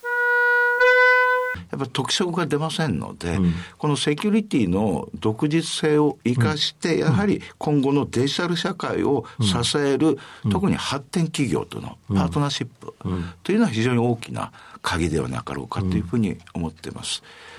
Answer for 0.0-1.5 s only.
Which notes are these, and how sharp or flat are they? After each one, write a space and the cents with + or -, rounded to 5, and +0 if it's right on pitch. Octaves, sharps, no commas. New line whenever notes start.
B4 -35
B4 +30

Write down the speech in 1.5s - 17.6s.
やっぱり特色が出ませんので、このセキュリティの独自性を生かして、やはり今後のデジタル社会を支える、特に発展企業とのパートナーシップというのは非常に大きな鍵ではなかろうかというふうに思っています。